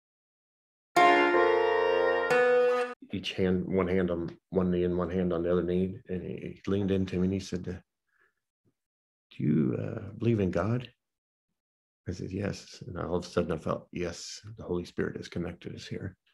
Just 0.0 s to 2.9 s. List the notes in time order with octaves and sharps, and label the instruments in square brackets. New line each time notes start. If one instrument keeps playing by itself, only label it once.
[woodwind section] C#2 D4 A#4 [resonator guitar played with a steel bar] F4
[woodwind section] F2 A#4 A#5
[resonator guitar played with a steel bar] B3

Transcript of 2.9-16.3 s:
each hand, one hand on one knee and one hand on the other knee. And he, he leaned into me and he said, Do you uh, believe in God? I said, Yes. And all of a sudden I felt, Yes, the Holy Spirit has connected us here.